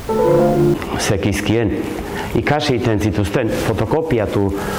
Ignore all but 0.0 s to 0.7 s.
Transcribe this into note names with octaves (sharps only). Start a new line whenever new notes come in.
D2 A4
B4
D3 F3 C5
D2 F5
D3 F3